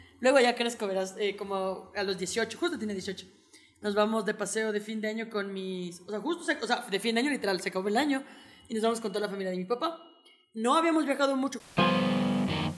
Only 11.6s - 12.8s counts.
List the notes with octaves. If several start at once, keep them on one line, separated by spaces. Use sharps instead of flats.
F3 G3 B3 G#5
F#2 D#3 A#3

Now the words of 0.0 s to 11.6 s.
Luego ya crezco, verás, eh, como a los 18, justo tiene 18. Nos vamos de paseo de fin de año con mis... O sea, justo, se- o sea, de fin de año literal, se acabó el año y nos vamos con toda la familia de mi papá. No habíamos viajado mucho